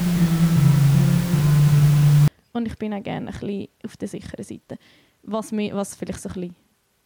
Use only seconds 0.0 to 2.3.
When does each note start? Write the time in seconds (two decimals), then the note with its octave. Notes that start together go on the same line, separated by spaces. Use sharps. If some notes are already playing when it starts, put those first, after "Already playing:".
Already playing: F3
0.17 E3
0.56 C#3
0.94 F3
1.33 D3
1.72 D3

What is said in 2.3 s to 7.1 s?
und ich bin auch gerne ein bisschen auf der sicheren Seite. Was, mir, was vielleicht so ein bisschen